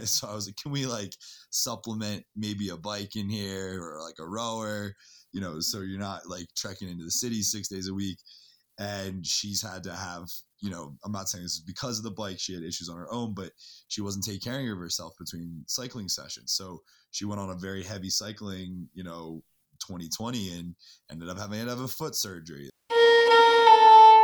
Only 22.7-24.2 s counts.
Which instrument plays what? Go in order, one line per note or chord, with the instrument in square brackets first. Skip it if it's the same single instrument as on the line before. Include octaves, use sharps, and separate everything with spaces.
[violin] A#4
A#4
A4